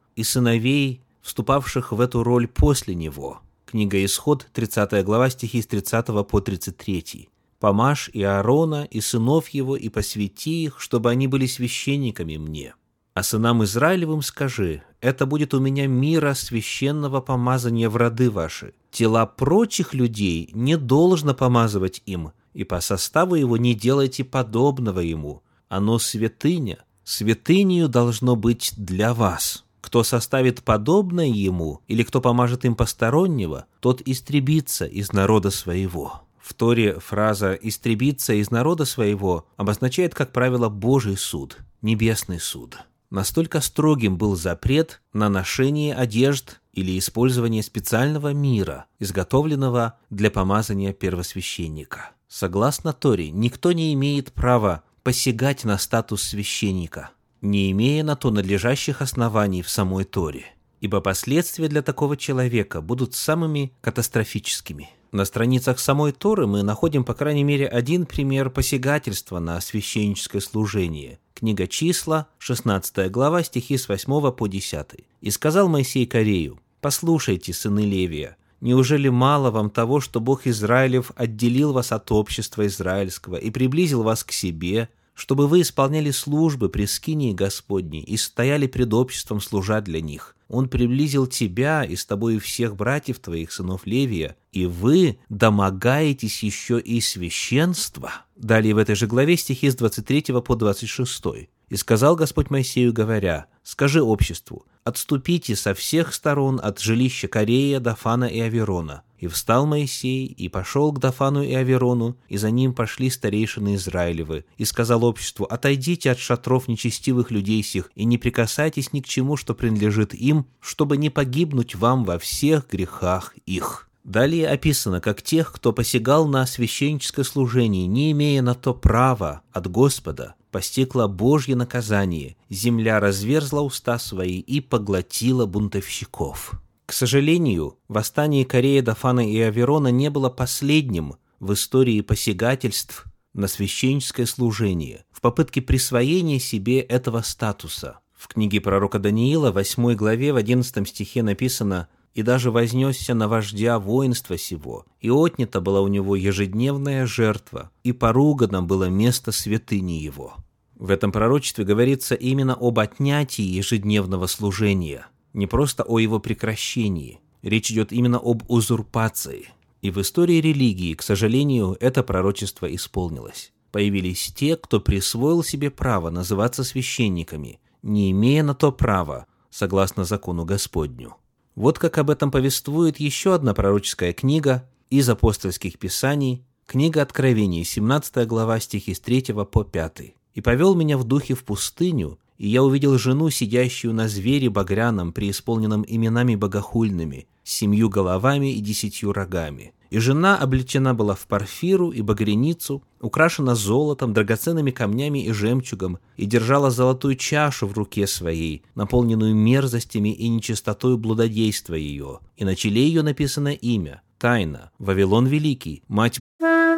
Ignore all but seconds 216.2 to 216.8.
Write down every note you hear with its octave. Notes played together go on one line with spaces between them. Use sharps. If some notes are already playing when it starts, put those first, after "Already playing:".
E4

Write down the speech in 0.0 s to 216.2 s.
и сыновей, вступавших в эту роль после него. Книга Исход, 30 глава, стихи с 30 по 33. «Помажь и Аарона, и сынов его, и посвяти их, чтобы они были священниками мне». А сынам Израилевым скажи, это будет у меня мира священного помазания в роды ваши. Тела прочих людей не должно помазывать им, и по составу его не делайте подобного ему. Оно святыня, святынею должно быть для вас. Кто составит подобное ему, или кто помажет им постороннего, тот истребится из народа своего. В Торе фраза «истребиться из народа своего» обозначает, как правило, Божий суд, небесный суд. Настолько строгим был запрет на ношение одежд или использование специального мира, изготовленного для помазания первосвященника. Согласно Торе, никто не имеет права посягать на статус священника, не имея на то надлежащих оснований в самой Торе, ибо последствия для такого человека будут самыми катастрофическими. На страницах самой Торы мы находим, по крайней мере, один пример посягательства на священническое служение, Книга числа, 16 глава, стихи с 8 по 10. «И сказал Моисей Корею, «Послушайте, сыны Левия, неужели мало вам того, что Бог Израилев отделил вас от общества израильского и приблизил вас к себе, чтобы вы исполняли службы при скинии Господней и стояли пред обществом, служа для них. Он приблизил тебя и с тобой всех братьев твоих, сынов Левия, и вы домогаетесь еще и священства». Далее в этой же главе стихи с 23 по 26. «И сказал Господь Моисею, говоря, «Скажи обществу, отступите со всех сторон от жилища Корея, Дафана и Аверона, и встал Моисей, и пошел к Дафану и Аверону, и за ним пошли старейшины Израилевы, и сказал обществу, «Отойдите от шатров нечестивых людей сих, и не прикасайтесь ни к чему, что принадлежит им, чтобы не погибнуть вам во всех грехах их». Далее описано, как тех, кто посягал на священническое служение, не имея на то права от Господа, постигло Божье наказание, земля разверзла уста свои и поглотила бунтовщиков. К сожалению, восстание Корея, Дафана и Аверона не было последним в истории посягательств на священническое служение в попытке присвоения себе этого статуса. В книге пророка Даниила, 8 главе, в 11 стихе написано «И даже вознесся на вождя воинства сего, и отнята была у него ежедневная жертва, и поругано было место святыни его». В этом пророчестве говорится именно об отнятии ежедневного служения– не просто о его прекращении. Речь идет именно об узурпации. И в истории религии, к сожалению, это пророчество исполнилось. Появились те, кто присвоил себе право называться священниками, не имея на то права, согласно закону Господню. Вот как об этом повествует еще одна пророческая книга из апостольских писаний, книга Откровений, 17 глава, стихи с 3 по 5. «И повел меня в духе в пустыню, и я увидел жену, сидящую на звере багряном, преисполненном именами богохульными, семью головами и десятью рогами. И жена облечена была в парфиру и багряницу, украшена золотом, драгоценными камнями и жемчугом, и держала золотую чашу в руке своей, наполненную мерзостями и нечистотой блудодейства ее. И на челе ее написано имя– Тайна, Вавилон Великий, мать